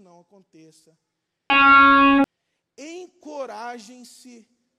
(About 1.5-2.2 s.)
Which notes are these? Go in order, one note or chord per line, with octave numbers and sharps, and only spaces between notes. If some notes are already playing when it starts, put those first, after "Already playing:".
Already playing: C#4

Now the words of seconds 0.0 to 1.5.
não aconteça,